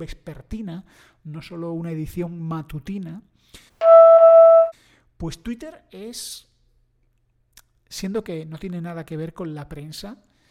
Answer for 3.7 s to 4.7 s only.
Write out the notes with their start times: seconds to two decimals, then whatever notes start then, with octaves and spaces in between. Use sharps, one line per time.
3.83 E5
4.19 E5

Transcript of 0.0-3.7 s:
vespertina, no solo una edición matutina,